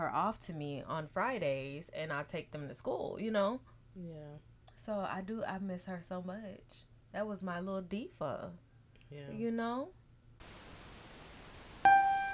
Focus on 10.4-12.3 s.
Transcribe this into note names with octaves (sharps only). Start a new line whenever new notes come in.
G5